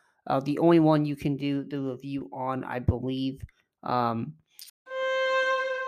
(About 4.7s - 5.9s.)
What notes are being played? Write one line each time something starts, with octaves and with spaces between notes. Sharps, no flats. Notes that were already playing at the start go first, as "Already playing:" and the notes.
C5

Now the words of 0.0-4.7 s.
Uh, the only one you can do the review on, I believe. Um,